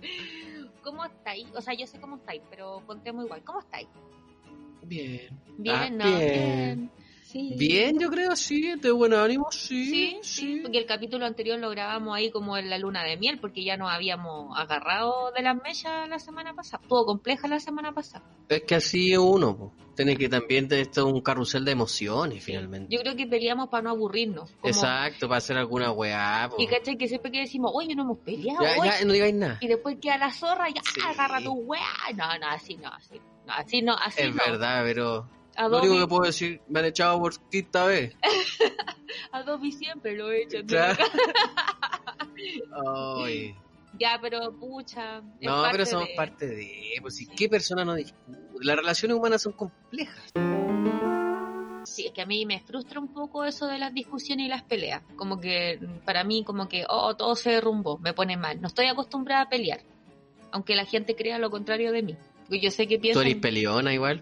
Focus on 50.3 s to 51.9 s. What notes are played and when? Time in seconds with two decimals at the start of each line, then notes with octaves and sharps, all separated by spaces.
50.36 F3 C#4
50.52 G3
50.68 G#3 D#4
50.85 A3
51.01 A3 F4
51.34 F#4
51.67 F#4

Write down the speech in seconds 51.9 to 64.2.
Sí, es que a mí me frustra un poco eso de las discusiones y las peleas. Como que para mí, como que, oh, todo se derrumbó, me pone mal. No estoy acostumbrada a pelear. Aunque la gente crea lo contrario de mí. Yo sé que Tú pienso eres peleona igual.